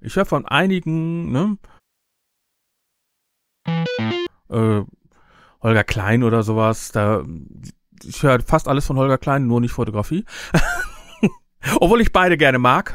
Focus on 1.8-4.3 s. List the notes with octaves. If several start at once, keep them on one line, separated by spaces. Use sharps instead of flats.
E3
B4
A2
F4